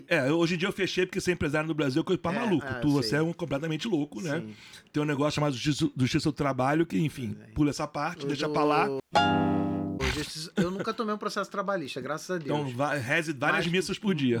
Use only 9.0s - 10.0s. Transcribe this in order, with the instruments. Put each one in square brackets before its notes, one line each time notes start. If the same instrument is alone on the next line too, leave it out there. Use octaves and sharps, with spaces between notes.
[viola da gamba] E2 G2 [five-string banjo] F5 G#5